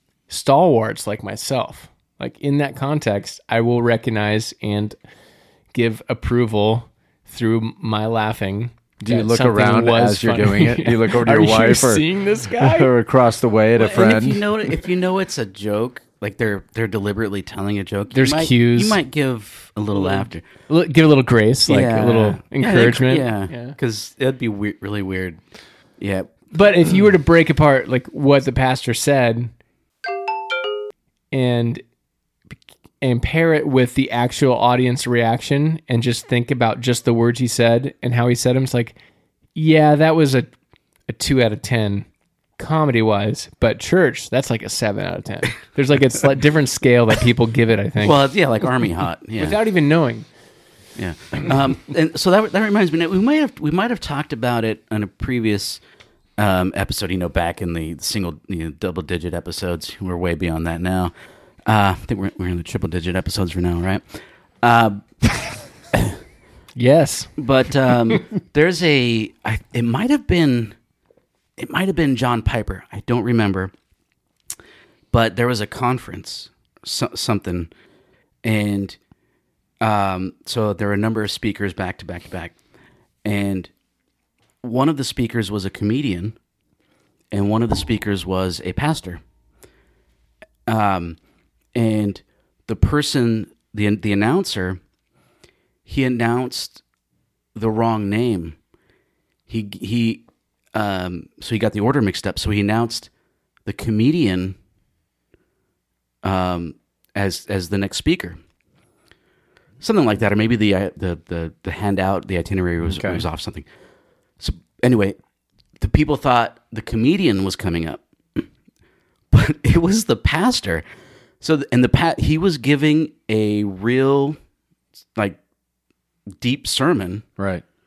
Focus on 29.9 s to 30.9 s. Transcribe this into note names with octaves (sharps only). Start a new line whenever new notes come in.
G4 F5 G6
A5
C5 F6 D7 G7
G#4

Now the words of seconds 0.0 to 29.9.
stalwarts like myself. Like in that context, I will recognize and give approval through my laughing. Do you look around was as you're doing it? Do you look over to your you wife or- seeing this guy? or across the way at a friend? if you know, if you know it's a joke, like they're they're deliberately telling a joke, There's you might, cues. You might give a little mm. laughter, Give a little grace, like Yeah. a little Yeah, encouragement. Yeah, because it'd be we- really weird. Yeah, But if you were to break apart like what the pastor said